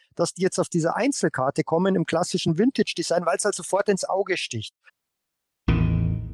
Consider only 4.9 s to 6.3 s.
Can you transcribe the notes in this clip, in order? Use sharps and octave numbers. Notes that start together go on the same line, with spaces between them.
A1 E2 D#3